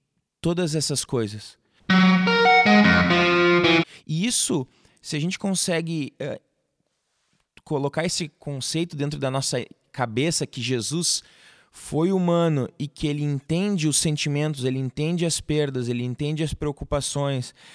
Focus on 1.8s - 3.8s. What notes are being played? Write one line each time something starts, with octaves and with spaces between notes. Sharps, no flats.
F#3
A#4
F#5
G#3
F2
F3
E3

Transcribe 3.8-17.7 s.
E isso, se a gente consegue uh, colocar esse conceito dentro da nossa cabeça que Jesus foi humano e que ele entende os sentimentos, ele entende as perdas, ele entende as preocupações,